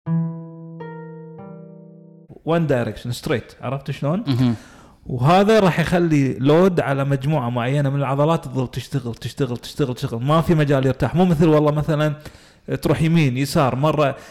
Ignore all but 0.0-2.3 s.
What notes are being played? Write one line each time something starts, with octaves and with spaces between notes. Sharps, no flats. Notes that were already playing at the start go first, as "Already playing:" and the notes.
E3
A#4
G3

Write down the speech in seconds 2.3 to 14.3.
one direction straight عرفت شلون؟ وهذا راح يخلي load على مجموعة معينة من العضلات تظل تشتغل تشتغل تشتغل تشتغل ما في مجال يرتاح مو مثل والله مثلا تروح يمين يسار مرة